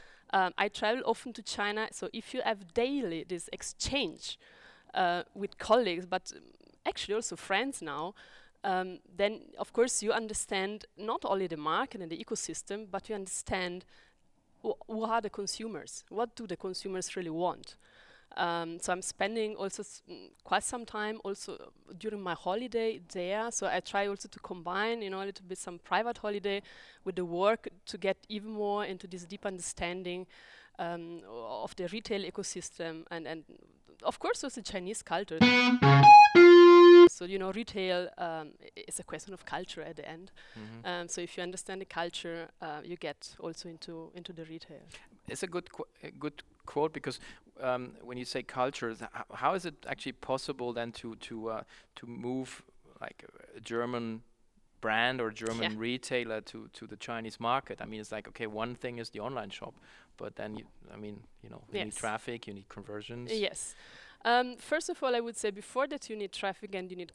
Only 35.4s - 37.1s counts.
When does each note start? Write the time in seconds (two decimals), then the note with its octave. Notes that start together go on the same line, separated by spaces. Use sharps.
35.42 B3
35.83 C#3
36.03 G#5
36.36 F4